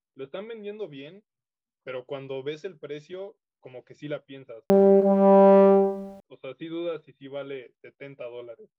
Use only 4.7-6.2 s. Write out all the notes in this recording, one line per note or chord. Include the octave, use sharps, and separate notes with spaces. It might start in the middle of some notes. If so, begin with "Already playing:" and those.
Already playing: G3
G3